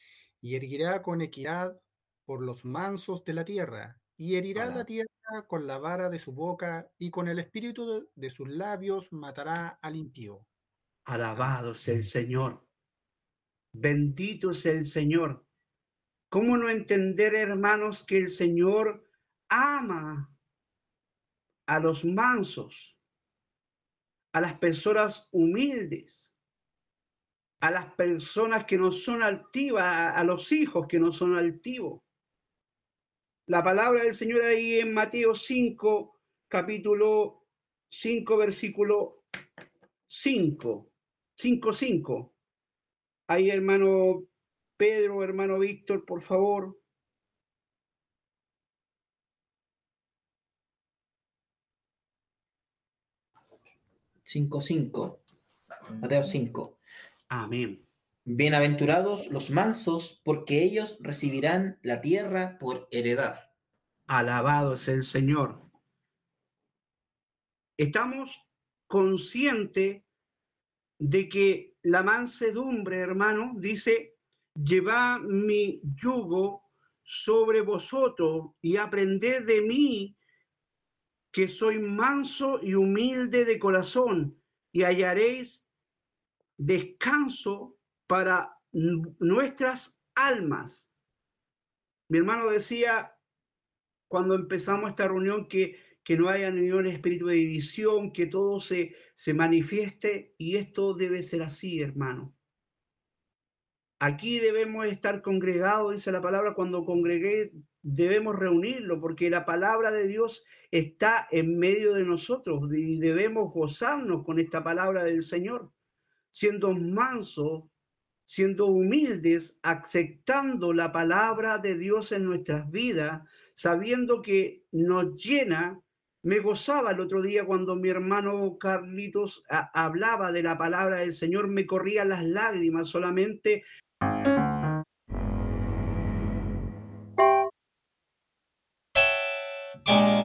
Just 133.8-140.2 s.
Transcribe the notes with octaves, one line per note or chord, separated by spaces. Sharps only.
G#1
C#4
D2
D#3
F#1 E2 G#2
G4 E5 G5 C6
C#5 E5 F#5 G5 A5
A#1 A#2 G#3 G4 C#6 D6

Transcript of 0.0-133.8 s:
y erguirá con equidad por los mansos de la tierra y herirá la tierra con la vara de su boca y con el espíritu de, sus labios matará al impío. Alabado sea el Señor. Bendito sea el Señor. ¿Cómo no entender, hermanos, que el Señor ama a los mansos, a las personas humildes, a las personas que no son altivas, a los hijos que no son altivos. La palabra del Señor ahí en Mateo 5, capítulo 5, versículo 5, 5, 5. Ahí, hermano Pedro, hermano Víctor, por favor. Cinco, cinco. Mateo 5. Amén. Bienaventurados los mansos, porque ellos recibirán la tierra por heredad. Alabado es el Señor. Estamos conscientes de que la mansedumbre, hermano, dice, lleva mi yugo sobre vosotros y aprended de mí, que soy manso y humilde de corazón, y hallaréis descanso para nuestras almas. Mi hermano decía cuando empezamos esta reunión que, que no haya ningún espíritu de división, que todo se, se manifieste y esto debe ser así, hermano. Aquí debemos estar congregados, dice la palabra, cuando congregué debemos reunirlo, porque la palabra de Dios está en medio de nosotros y debemos gozarnos con esta palabra del Señor, siendo mansos, siendo humildes, aceptando la palabra de Dios en nuestras vidas, sabiendo que nos llena. Me gozaba el otro día cuando mi hermano Carlitos hablaba de la palabra del Señor, me corrían las lágrimas solamente